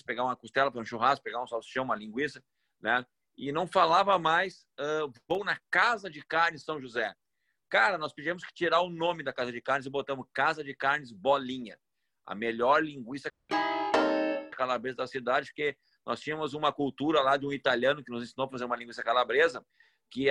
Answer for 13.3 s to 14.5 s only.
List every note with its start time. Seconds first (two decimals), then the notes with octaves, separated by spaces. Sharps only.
13.51 D#4 E4 G4 G#5
13.94 G3 A#3 C4 D#4 A4 C#5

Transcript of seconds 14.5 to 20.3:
calabresa da cidade, porque nós tínhamos uma cultura lá de um italiano que nos ensinou a fazer uma linguiça calabresa, que,